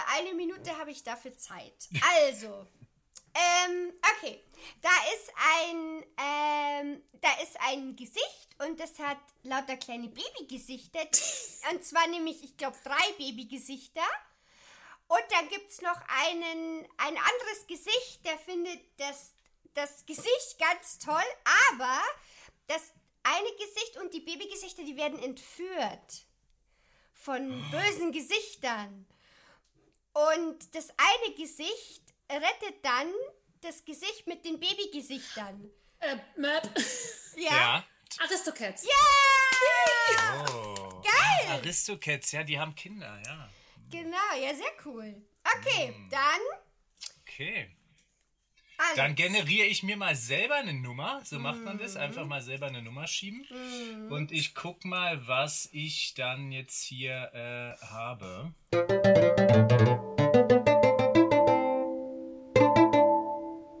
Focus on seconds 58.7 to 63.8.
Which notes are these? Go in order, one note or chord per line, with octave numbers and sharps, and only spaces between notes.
F3
G3
G3
E3
F3
G3
B2
A2
B2
A2
B2
D3
B3
B3
D4
C4
C4
E4
D4
C4
C4
D4
E4
D4